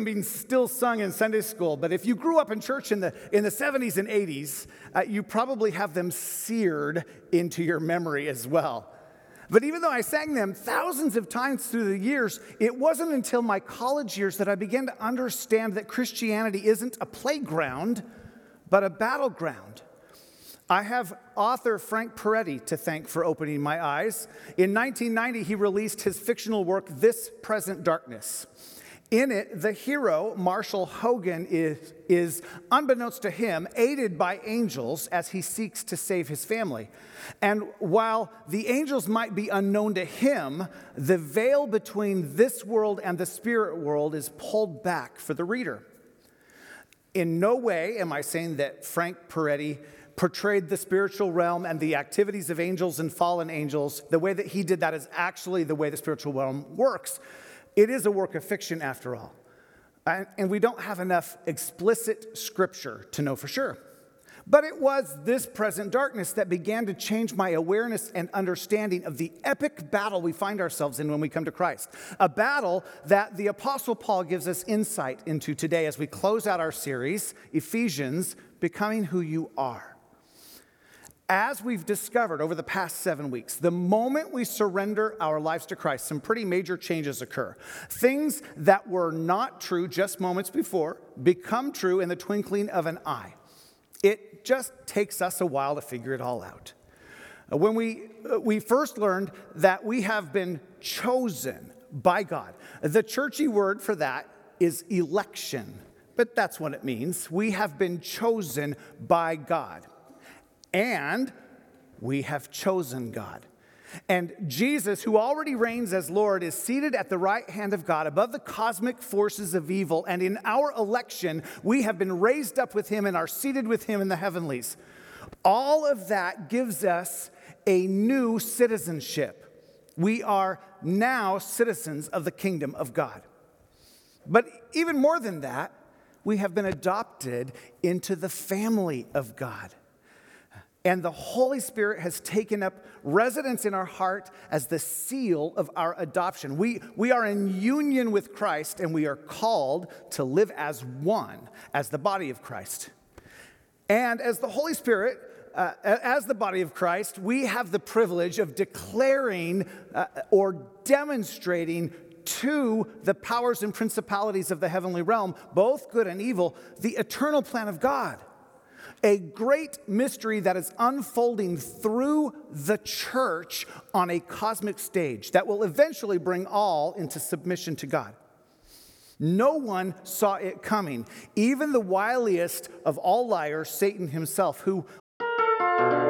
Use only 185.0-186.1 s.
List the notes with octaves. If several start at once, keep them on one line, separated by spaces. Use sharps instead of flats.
A#4
A4
F4
B2
D3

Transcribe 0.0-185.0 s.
being still sung in Sunday school, but if you grew up in church in the, in the 70s and 80s, uh, you probably have them seared into your memory as well. But even though I sang them thousands of times through the years, it wasn't until my college years that I began to understand that Christianity isn't a playground, but a battleground. I have author Frank Peretti to thank for opening my eyes. In 1990, he released his fictional work, This Present Darkness. In it, the hero, Marshall Hogan, is, is, unbeknownst to him, aided by angels as he seeks to save his family. And while the angels might be unknown to him, the veil between this world and the spirit world is pulled back for the reader. In no way am I saying that Frank Peretti portrayed the spiritual realm and the activities of angels and fallen angels, the way that he did that is actually the way the spiritual realm works. It is a work of fiction, after all. And we don't have enough explicit scripture to know for sure. But it was this present darkness that began to change my awareness and understanding of the epic battle we find ourselves in when we come to Christ. A battle that the Apostle Paul gives us insight into today as we close out our series, Ephesians, Becoming Who You Are. As we've discovered over the past seven weeks, the moment we surrender our lives to Christ, some pretty major changes occur. Things that were not true just moments before become true in the twinkling of an eye. It just takes us a while to figure it all out. Uh, when we, uh, we first learned that we have been chosen by God, the churchy word for that is election, but that's what it means. We have been chosen by God and we have chosen God. And Jesus, who already reigns as Lord, is seated at the right hand of God above the cosmic forces of evil. And in our election, we have been raised up with him and are seated with him in the heavenlies. All of that gives us a new citizenship. We are now citizens of the kingdom of God. But even more than that, we have been adopted into the family of God. And the Holy Spirit has taken up residence in our heart as the seal of our adoption. We, we are in union with Christ and we are called to live as one, as the body of Christ. And as the Holy Spirit, uh, as the body of Christ, we have the privilege of declaring uh, or demonstrating to the powers and principalities of the heavenly realm, both good and evil, the eternal plan of God a great mystery that is unfolding through the church on a cosmic stage that will eventually bring all into submission to God. No one saw it coming. Even the wiliest of all liars, Satan himself, who